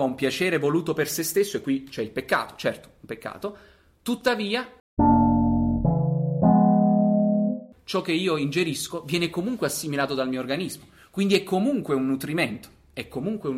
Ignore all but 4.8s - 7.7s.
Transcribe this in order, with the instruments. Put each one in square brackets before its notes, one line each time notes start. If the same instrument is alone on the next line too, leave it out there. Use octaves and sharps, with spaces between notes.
[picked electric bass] F1 A#3 D4
C#3 E3
F3 G#3 A#3 B3